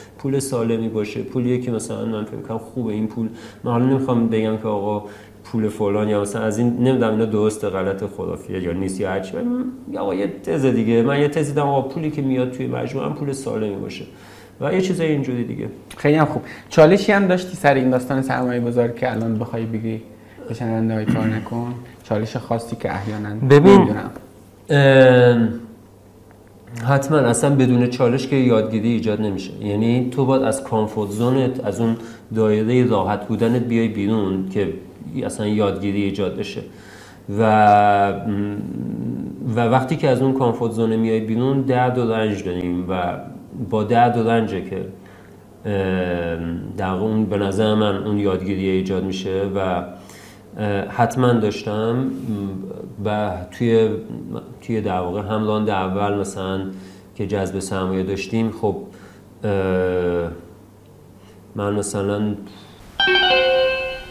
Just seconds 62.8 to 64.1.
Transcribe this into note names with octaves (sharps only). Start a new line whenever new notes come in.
G5
F#4
G5
F#5
C5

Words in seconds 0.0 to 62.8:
پول سالمی باشه. پولیه که مثلا من فکر کنم خوبه این پول. من حالا نمی‌خوام بگم که آقا پول فلان یا مثلا از این نمی‌دونم اینا درست غلط خرافیه یا نیست یا هرچی ولی من- یا آقا یه تز دیگه. من یه تز دیدم آقا پولی که میاد توی مجموعه هم پول سالمی باشه. و یه چیزای اینجوری دیگه. خیلی هم خوب. چالشی هم داشتی سر این داستان سرمایه که الان بخوای بگی به شنونده های کار نکن. چالش خاصی که احیانا ببین. حتما اصلا بدون چالش که یادگیری ایجاد نمیشه. یعنی تو باید از کامفورت زونت از اون دایره راحت بودنت بیای بیرون که اصلا یادگیری ایجاد بشه. و و وقتی که از اون کامفورت زون میای بیرون درد و رنج داریم و با درد و رنجه که در اون به نظر من اون یادگیری ایجاد میشه و حتما داشتم. و توی توی در واقع هم راند اول مثلا که جذب سرمایه داشتیم خب من مثلا